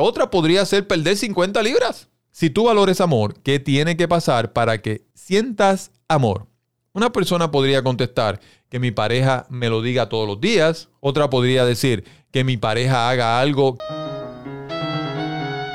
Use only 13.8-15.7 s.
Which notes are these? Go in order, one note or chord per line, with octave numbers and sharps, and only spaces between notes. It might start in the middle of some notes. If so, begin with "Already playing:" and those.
Already playing: D#5
D#3
C#3
B2
C#3
E3 E5
D#3
D#3
C#3
D#3 F#5
C#3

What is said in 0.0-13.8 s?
otra podría ser perder 50 libras. Si tú valores amor, ¿qué tiene que pasar para que sientas amor? Una persona podría contestar que mi pareja me lo diga todos los días. Otra podría decir que mi pareja haga algo